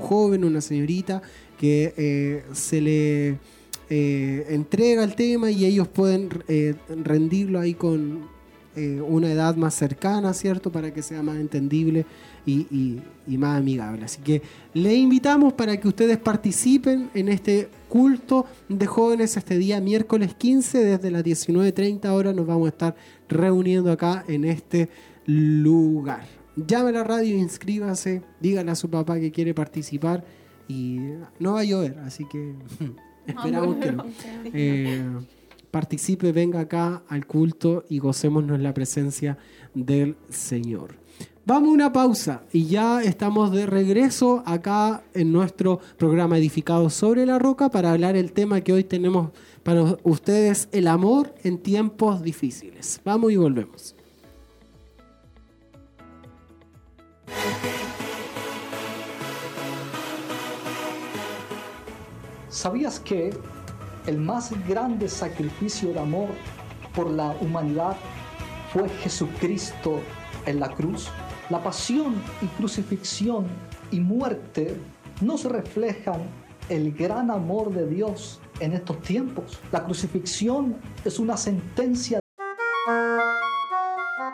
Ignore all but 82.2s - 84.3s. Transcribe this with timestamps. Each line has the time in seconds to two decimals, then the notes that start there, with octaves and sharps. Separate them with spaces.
82.39 G4
82.58 A#4
82.73 C#6
82.86 A#3
83.18 F5
83.42 C#6
83.71 F#4
83.97 F5
84.18 C4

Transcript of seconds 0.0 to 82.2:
joven, una señorita que se le eh, entrega el tema y ellos pueden eh, rendirlo ahí con eh, una edad más cercana, ¿cierto? Para que sea más entendible y, más amigable. Así que le invitamos para que ustedes participen en este culto de jóvenes este día miércoles 15 desde las 19.30 horas nos vamos a estar reuniendo acá en este lugar. Llame a la radio, inscríbase, dígale a su papá que quiere participar y no va a llover, así que Esperamos que eh, participe, venga acá al culto y gocémonos la presencia del Señor. Vamos a una pausa y ya estamos de regreso acá en nuestro programa Edificado sobre la Roca para hablar el tema que hoy tenemos para ustedes, el amor en tiempos difíciles. Vamos y volvemos. ¿Sabías que el más grande sacrificio de amor por la humanidad fue Jesucristo en la cruz? La pasión y crucifixión y muerte nos reflejan el gran amor de Dios en estos tiempos. La crucifixión es una sentencia